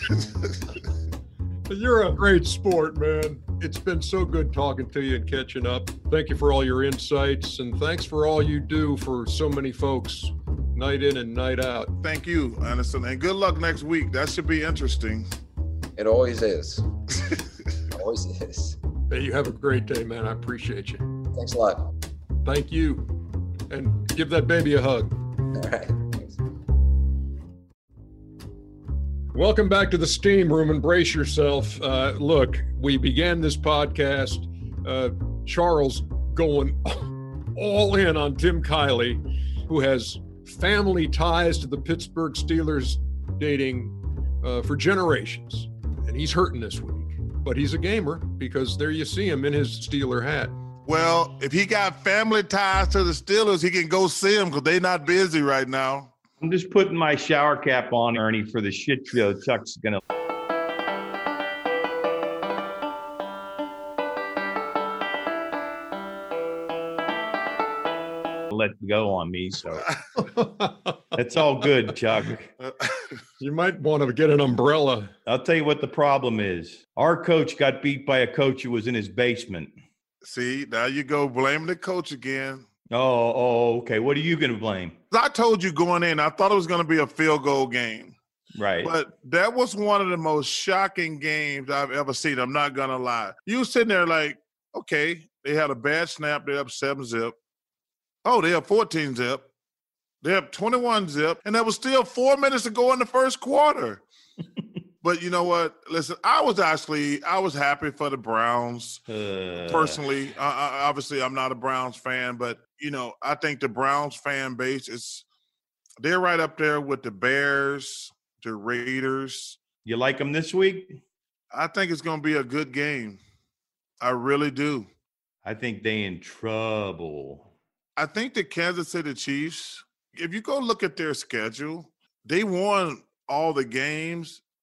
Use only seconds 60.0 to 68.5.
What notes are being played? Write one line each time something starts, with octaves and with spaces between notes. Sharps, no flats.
E3 A4
A4
E3 E4
G4
G4
G3 A4
G4
D4
G4
E3 G4
B4
E3 D5
D5
G3 D5
B4
D5
D4
G3
D4
D4 B4
G4
G3 G4
A4
G3 A4
G4
D4
E4
D4 E4
G3
E3
E3
E4
A3 G4
G4
D4
A4
E3 B4
E3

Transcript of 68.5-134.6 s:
let go on me. So it's all good, Chuck. You might want to get an umbrella. I'll tell you what the problem is. Our coach got beat by a coach who was in his basement. See, now you go blame the coach again. Oh, oh, okay. What are you going to blame? I told you going in, I thought it was going to be a field goal game. Right. But that was one of the most shocking games I've ever seen. I'm not going to lie. You sitting there like, okay, they had a bad snap. They're up seven zip. Oh, they have 14 zip. They have 21 zip. And there was still four minutes to go in the first quarter. But you know what? Listen, I was actually I was happy for the Browns uh, personally. I, obviously, I'm not a Browns fan, but you know, I think the Browns fan base is they're right up there with the Bears, the Raiders. You like them this week? I think it's going to be a good game. I really do. I think they in trouble. I think the Kansas City Chiefs, if you go look at their schedule, they won all the games,